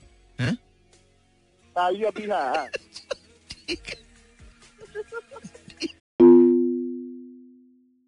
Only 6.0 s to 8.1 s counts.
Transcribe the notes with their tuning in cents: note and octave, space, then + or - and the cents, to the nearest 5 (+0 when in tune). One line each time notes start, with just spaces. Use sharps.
B3 +40 F4 +0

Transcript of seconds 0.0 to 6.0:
हैं। ताई अभी है। ठीक है। ठीक